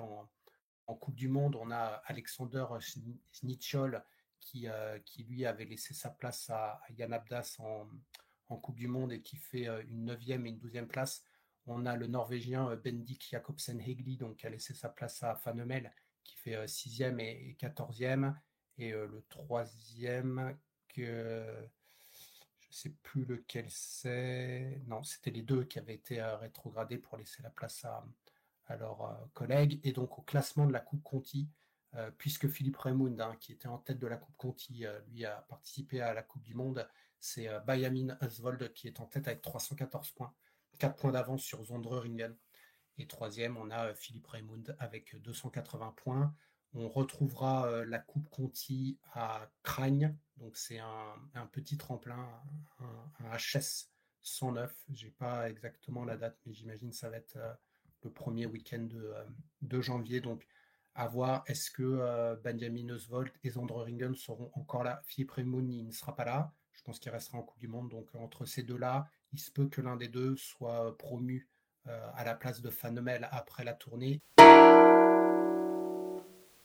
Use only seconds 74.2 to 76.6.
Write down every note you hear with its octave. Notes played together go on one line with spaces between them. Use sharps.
F#3 D4 E4 A#4